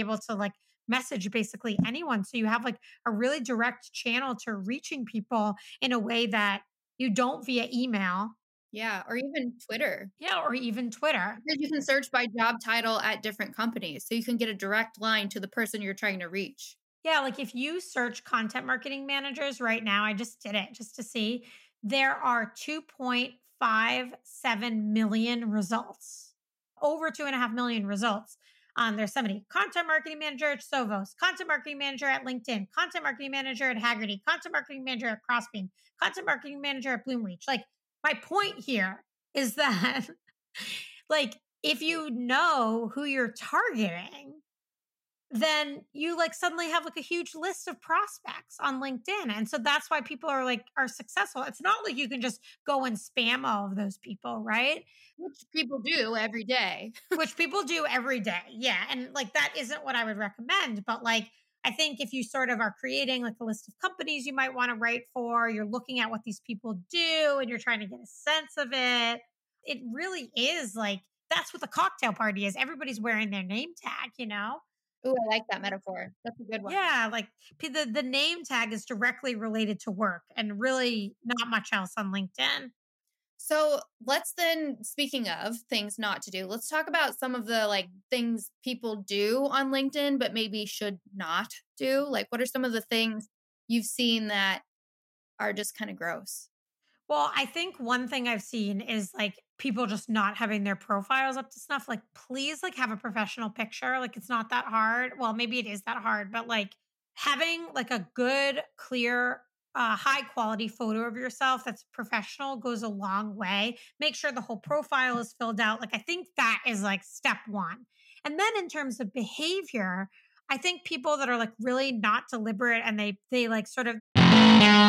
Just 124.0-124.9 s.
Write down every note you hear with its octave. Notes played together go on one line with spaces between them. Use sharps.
C3 F3
A3 B4
G#3